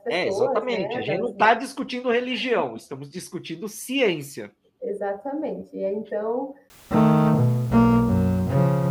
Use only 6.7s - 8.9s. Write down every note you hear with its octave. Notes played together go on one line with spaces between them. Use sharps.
D#3 A3
B2
B1 A#3
F#2
C#3 F3